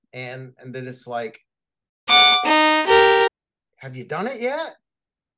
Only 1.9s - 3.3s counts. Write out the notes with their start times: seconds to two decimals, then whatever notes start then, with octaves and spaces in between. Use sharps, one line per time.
2.09 F#5 D6
2.45 D#4
2.87 G4 A#4